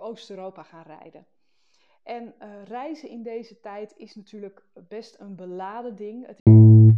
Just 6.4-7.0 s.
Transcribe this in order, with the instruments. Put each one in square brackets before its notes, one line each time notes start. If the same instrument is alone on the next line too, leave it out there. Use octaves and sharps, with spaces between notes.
[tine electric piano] A2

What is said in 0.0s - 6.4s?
Oost-Europa gaan rijden. En uh, reizen in deze tijd is natuurlijk best een beladen ding. Het